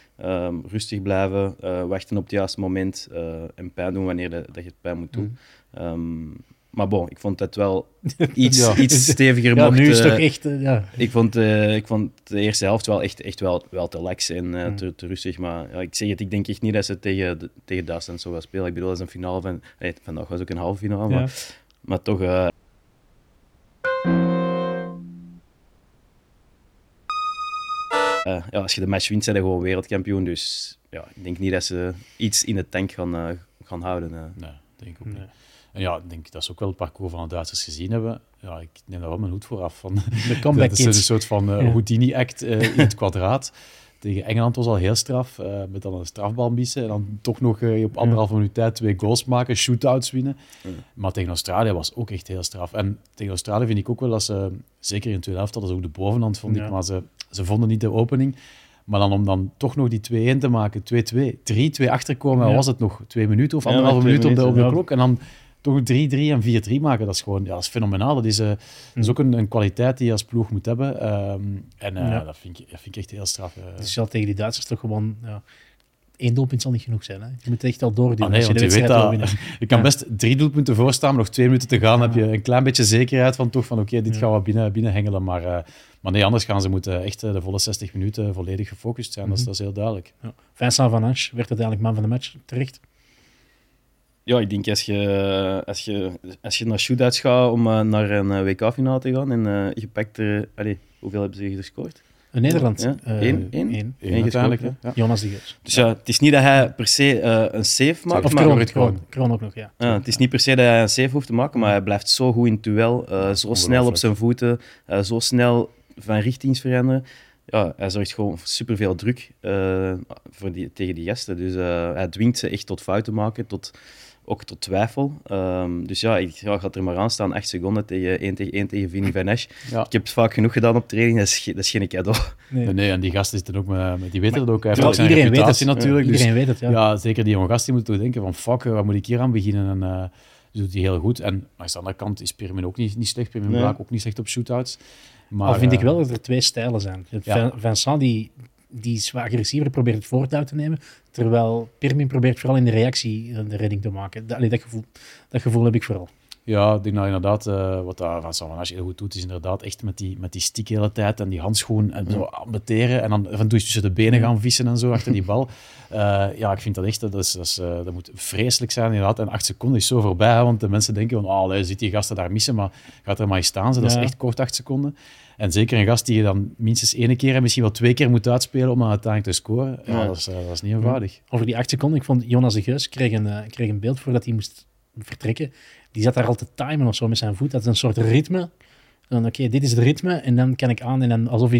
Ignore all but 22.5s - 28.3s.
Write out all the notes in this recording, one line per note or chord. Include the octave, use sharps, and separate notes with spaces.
C5 F#6
F3 F#3 A#3 C4 E4 C5
D#6
D4 A#4 B4 E5